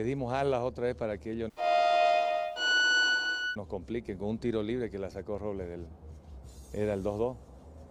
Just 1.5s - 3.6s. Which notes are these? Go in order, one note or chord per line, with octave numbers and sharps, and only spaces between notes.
D#5 F5
F#6